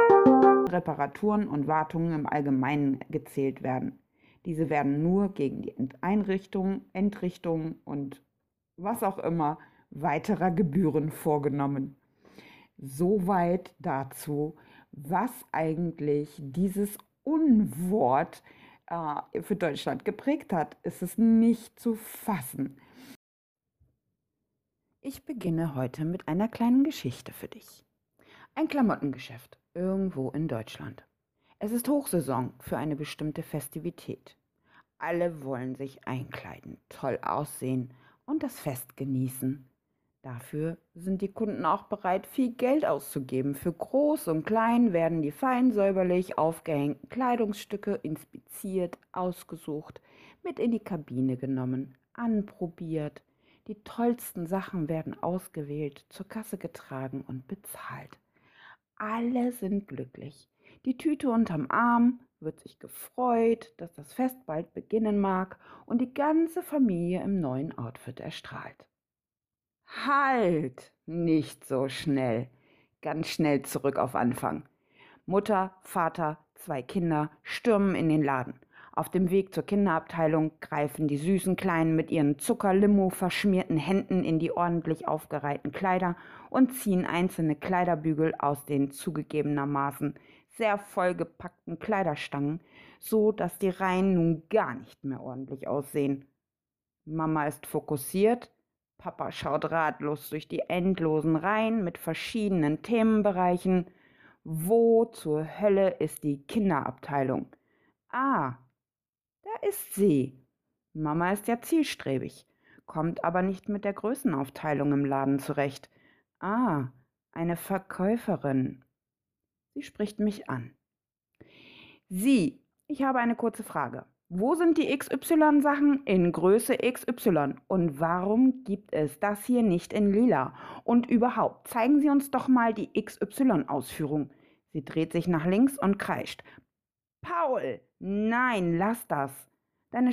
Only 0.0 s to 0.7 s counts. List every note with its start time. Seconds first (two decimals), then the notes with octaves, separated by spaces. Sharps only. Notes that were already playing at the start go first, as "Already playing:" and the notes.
Already playing: A#4
0.10 G4
0.26 C4
0.42 G4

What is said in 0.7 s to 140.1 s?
Reparaturen und Wartungen im Allgemeinen gezählt werden. Diese werden nur gegen die Einrichtung, Entrichtung und was auch immer weiterer Gebühren vorgenommen. Soweit dazu, was eigentlich dieses Unwort äh, für Deutschland geprägt hat. ist Es nicht zu fassen. Ich beginne heute mit einer kleinen Geschichte für dich. Ein Klamottengeschäft irgendwo in Deutschland. Es ist Hochsaison für eine bestimmte Festivität. Alle wollen sich einkleiden, toll aussehen und das Fest genießen. Dafür sind die Kunden auch bereit, viel Geld auszugeben. Für groß und klein werden die fein säuberlich aufgehängten Kleidungsstücke inspiziert, ausgesucht, mit in die Kabine genommen, anprobiert. Die tollsten Sachen werden ausgewählt, zur Kasse getragen und bezahlt. Alle sind glücklich. Die Tüte unterm Arm wird sich gefreut, dass das Fest bald beginnen mag und die ganze Familie im neuen Outfit erstrahlt. Halt! Nicht so schnell. Ganz schnell zurück auf Anfang. Mutter, Vater, zwei Kinder stürmen in den Laden. Auf dem Weg zur Kinderabteilung greifen die süßen Kleinen mit ihren Zuckerlimo verschmierten Händen in die ordentlich aufgereihten Kleider und ziehen einzelne Kleiderbügel aus den zugegebenermaßen sehr vollgepackten Kleiderstangen, so dass die Reihen nun gar nicht mehr ordentlich aussehen. Mama ist fokussiert, Papa schaut ratlos durch die endlosen Reihen mit verschiedenen Themenbereichen. Wo zur Hölle ist die Kinderabteilung? Ah, da ist sie. Mama ist ja zielstrebig, kommt aber nicht mit der Größenaufteilung im Laden zurecht. Ah, eine Verkäuferin. Sie spricht mich an. Sie, ich habe eine kurze Frage. Wo sind die XY-Sachen in Größe XY? Und warum gibt es das hier nicht in lila? Und überhaupt, zeigen Sie uns doch mal die XY-Ausführung. Sie dreht sich nach links und kreischt. Paul, nein, lass das. Deine